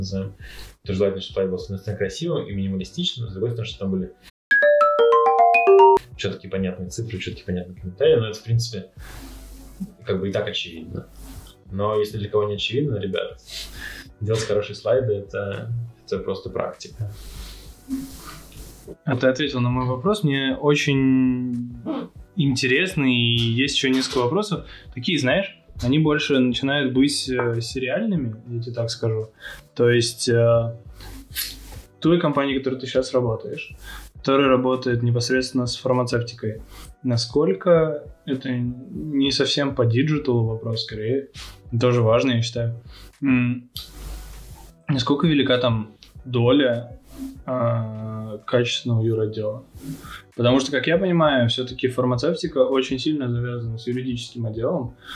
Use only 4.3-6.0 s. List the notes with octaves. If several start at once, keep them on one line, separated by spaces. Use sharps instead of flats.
G#6
D5
E6
A#4
C6
G5
F5
D#7
G4
A#5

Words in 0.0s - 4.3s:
называем, то желательно, чтобы слайд был стороны красивым и минималистичным, с другой стороны, чтобы там были